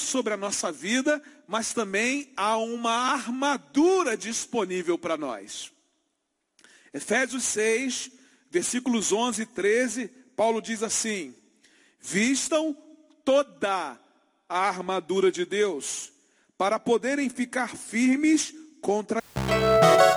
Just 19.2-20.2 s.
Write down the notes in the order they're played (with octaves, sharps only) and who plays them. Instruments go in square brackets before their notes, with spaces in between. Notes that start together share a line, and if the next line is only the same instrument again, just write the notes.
[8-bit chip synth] C2
[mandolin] A3 E5
[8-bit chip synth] E3 F#4 D#5
C#5 F#5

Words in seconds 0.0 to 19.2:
sobre a nossa vida, mas também há uma armadura disponível para nós. Efésios 6, versículos 11 e 13, Paulo diz assim: Vistam toda a armadura de Deus, para poderem ficar firmes contra